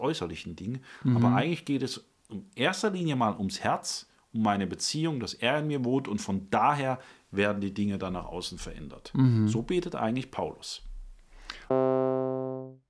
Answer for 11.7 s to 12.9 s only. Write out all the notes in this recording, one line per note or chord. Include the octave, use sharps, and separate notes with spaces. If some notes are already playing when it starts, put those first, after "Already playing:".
Already playing: C3